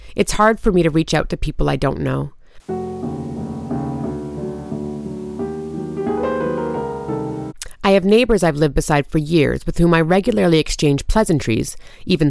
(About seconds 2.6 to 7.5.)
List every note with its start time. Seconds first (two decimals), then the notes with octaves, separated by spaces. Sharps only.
2.68 F1 F#4
3.03 D#2 C#3
3.36 F1
3.71 D#2 C#3
4.04 D2
4.37 D3
4.42 F#3
4.71 D2
5.05 D3 F#3
5.39 D#2 G4
5.73 D#3 F#3
5.97 G4
6.06 D#2 G#4
6.17 B4
6.23 C5
6.40 D#3 F#3 B4
6.57 A#4
6.74 C#2 A#4
7.08 C3 D#3 G3 A4